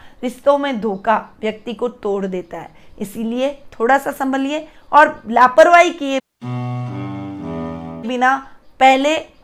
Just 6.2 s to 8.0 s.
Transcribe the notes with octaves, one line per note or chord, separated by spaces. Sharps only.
B2
G2
E2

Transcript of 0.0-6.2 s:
रिश्तों में धोखा व्यक्ति को तोड़ देता है। इसीलिए थोड़ा सा संभलिए और लापरवाही किए